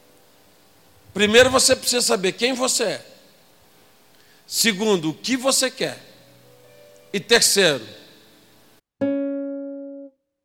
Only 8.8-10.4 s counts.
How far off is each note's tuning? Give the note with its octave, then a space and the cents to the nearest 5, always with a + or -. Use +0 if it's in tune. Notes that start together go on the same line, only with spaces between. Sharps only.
C#4 +10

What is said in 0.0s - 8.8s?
Primeiro você precisa saber quem você é. Segundo, o que você quer. E terceiro,